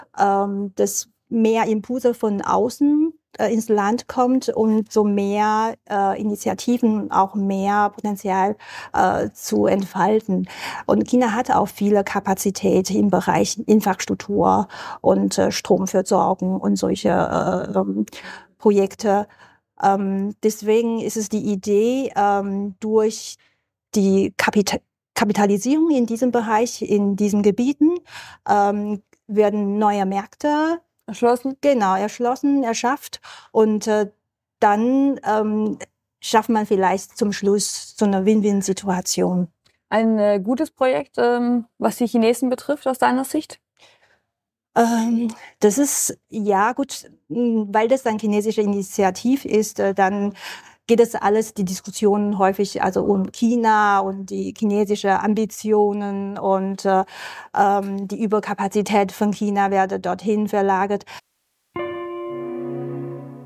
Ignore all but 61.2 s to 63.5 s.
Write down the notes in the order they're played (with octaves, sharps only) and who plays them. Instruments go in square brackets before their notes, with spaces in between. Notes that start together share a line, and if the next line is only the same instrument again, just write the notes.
[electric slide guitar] F4 D5
[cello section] C#3 B3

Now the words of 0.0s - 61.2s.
ähm, dass mehr Impulse von außen äh, ins Land kommt, umso mehr äh, Initiativen, auch mehr Potenzial äh, zu entfalten. Und China hat auch viele Kapazität im Bereich Infrastruktur und äh, Stromversorgung und solche äh, ähm, Projekte. Ähm, deswegen ist es die Idee, ähm, durch die Kapital Kapitalisierung in diesem Bereich, in diesen Gebieten, ähm, werden neue Märkte erschlossen. Genau, erschlossen, erschafft. Und äh, dann ähm, schafft man vielleicht zum Schluss so eine Win-Win-Situation. Ein äh, gutes Projekt, ähm, was die Chinesen betrifft, aus deiner Sicht? Ähm, das ist, ja gut, weil das ein chinesische Initiativ ist, äh, dann geht es alles, die Diskussionen häufig also um China und die chinesische Ambitionen und äh, ähm, die Überkapazität von China werde dorthin verlagert.